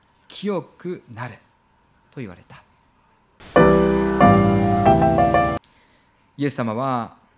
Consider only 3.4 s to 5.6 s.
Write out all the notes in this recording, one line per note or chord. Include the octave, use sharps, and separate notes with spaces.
C2 C3 E3 G3 B4 D5
A1 G2 E3 G3 D5 F5
D2 C3 E3 E5 G5
E5 G5
D5 F5
D5 F5